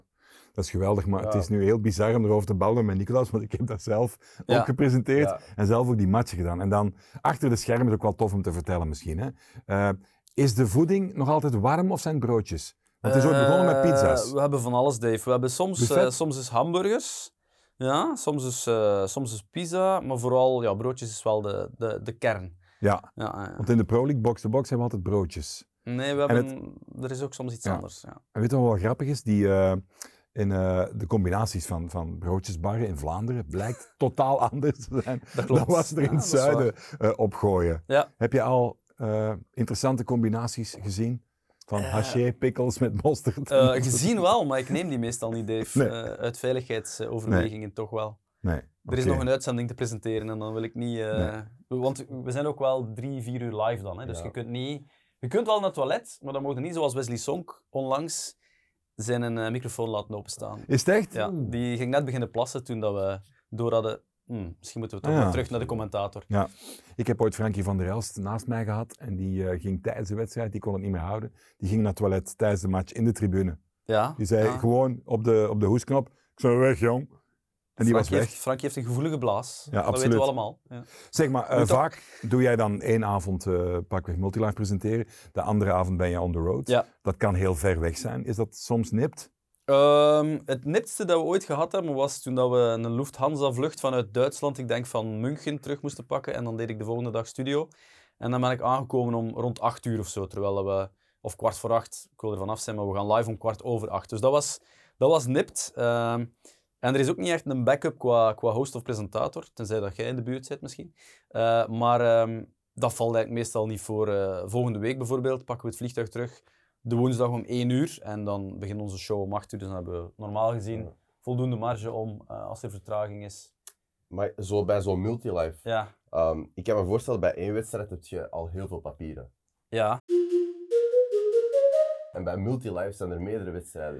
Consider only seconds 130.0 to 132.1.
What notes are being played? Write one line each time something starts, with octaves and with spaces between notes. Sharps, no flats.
F4
F4
A#4
B4
G#4
A#4
C#5
D#5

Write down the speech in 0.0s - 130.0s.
Dat is geweldig, maar het Ja. is nu heel bizar om erover te ballen met Nicolas, want ik heb dat zelf Ja. ook gepresenteerd Ja. en zelf ook die matchen gedaan. En dan achter de schermen is ook wel tof om te vertellen misschien. Hè. Eh, is de voeding nog altijd warm of zijn het broodjes? Want het is ooit begonnen met Eh, pizza's. We hebben van alles, Dave. We hebben soms, eh, soms is hamburgers. Ja, soms is, eh, soms is pizza. Maar vooral, ja, broodjes is wel de, de, de kern. Ja, Ja, eh. want in de Pro League box-to-box hebben we altijd broodjes. Nee, we hebben... Er is ook soms iets Ja. anders. Ja. En weet je wat wel grappig is? Die, eh, in eh, de combinaties van, van broodjesbarren in Vlaanderen blijkt totaal anders te zijn dan wat ze er in het zuiden eh, opgooien. Heb je al interessante combinaties gezien? Van haché, pickles met mosterd? Gezien wel, maar ik neem die meestal niet, Dave. Nee. Uit veiligheidsoverwegingen toch wel. Nee. Er is nog een uitzending te presenteren en dan wil ik niet... Want we zijn ook wel drie, vier uur live dan. Hè, dus je kunt niet... Je kunt wel naar het toilet, maar dan je niet zoals Wesley Sonk onlangs zijn een eh, microfoon laten openstaan. Is het echt? Ja, die ging net beginnen plassen toen dat we door hadden... "Hmm, misschien moeten we toch Ah, ja. weer terug naar de commentator. Ja. Ik heb ooit Frankie van der Elst naast mij gehad en die eh, ging tijdens de wedstrijd, die kon het niet meer houden, die ging naar het toilet tijdens de match in de tribune. Ja. Die zei ja. gewoon op de, op de hoesknop, ik zou weg jong. En die was weg. Heeft, Frankie heeft een gevoelige blaas. Ja, Dat absoluut. weten we allemaal. Ja. Zeg maar, eh, vaak doe jij dan één avond eh pakweg multilive presenteren, de andere avond ben je on the road. Ja. Dat kan heel ver weg zijn. Is dat soms nipt? Ehm, het nipste dat we ooit gehad hebben was toen dat we een Lufthansa-vlucht vanuit Duitsland, ik denk van München, terug moesten pakken. En dan deed ik de volgende dag studio. En dan ben ik aangekomen om rond 8 uur of zo, terwijl we, of kwart voor acht, ik wil er vanaf zijn, maar we gaan live om kwart over acht. Dus dat was, dat was nipt. Ehm, en er is ook niet echt een backup qua, qua host of presentator, tenzij dat jij in de buurt zit misschien. Eh, maar ehm, dat valt eigenlijk meestal niet voor. Eh, volgende week bijvoorbeeld pakken we het vliegtuig terug de woensdag om 1 uur en dan begint onze show om 8 uur. Dus dan hebben we normaal gezien voldoende marge om, eh, als er vertraging is. Maar zo bij zo'n multilive, Ja, ehm, ik kan me voorstellen, bij één wedstrijd heb je al heel veel papieren. ja.